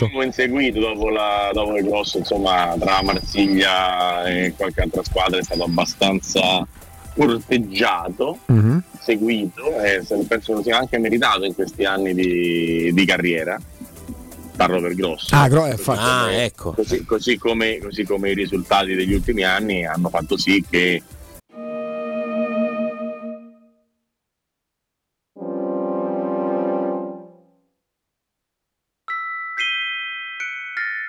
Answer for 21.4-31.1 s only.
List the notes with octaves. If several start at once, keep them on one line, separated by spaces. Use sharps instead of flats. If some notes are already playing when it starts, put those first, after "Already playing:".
A#3 D#5
F3 G3 C4 C#4 B4
E6 B6
G6 B6 C7 D#7 G7
F#6 C#7 D7
F6 A6 A#6 C7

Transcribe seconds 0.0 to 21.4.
lungo inseguito dopo, la, dopo il grosso, insomma, tra Marsiglia e qualche altra squadra è stato abbastanza corteggiato, Mhm. seguito e se- penso lo sia anche meritato in questi anni di, di carriera. Parlo per grosso. Ah, gro- eh, fa- Ah, ecco. Così, così come, così come i risultati degli ultimi anni hanno fatto sì che